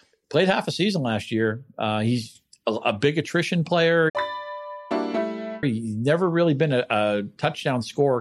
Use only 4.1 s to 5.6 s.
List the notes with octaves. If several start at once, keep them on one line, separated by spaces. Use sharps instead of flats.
D5 B5 A6
G3 A#3 D4 E4 F#4
G3 A3 E4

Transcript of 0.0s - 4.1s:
played half a season last year. Uh, he's a, a, big attrition player.